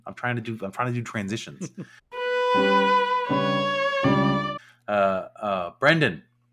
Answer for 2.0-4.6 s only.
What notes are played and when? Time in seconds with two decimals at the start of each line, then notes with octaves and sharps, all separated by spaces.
2.18 B4
2.54 G3 C#4 G4
3.29 C#3 G3 D4 C#5
4.03 C#2 C#3 G3 D4 D5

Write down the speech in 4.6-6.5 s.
uh, uh, Brendan